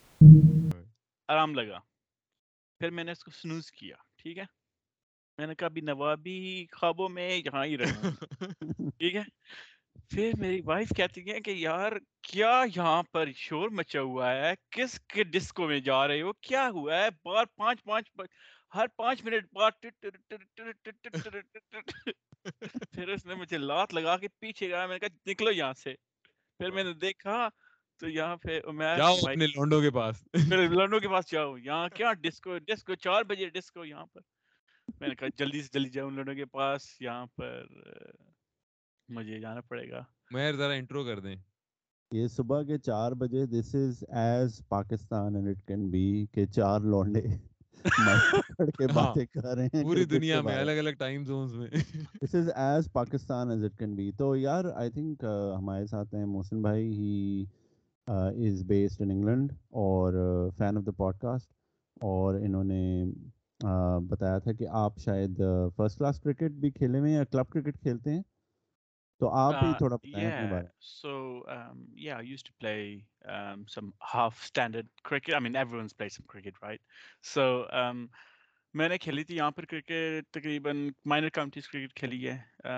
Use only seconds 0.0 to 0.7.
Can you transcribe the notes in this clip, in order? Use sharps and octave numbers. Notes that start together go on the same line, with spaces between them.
D#3